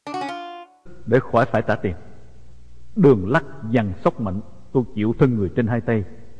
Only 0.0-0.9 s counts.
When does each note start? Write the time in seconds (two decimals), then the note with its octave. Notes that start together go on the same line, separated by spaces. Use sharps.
0.07 D4
0.14 F#4
0.21 C#4
0.28 F4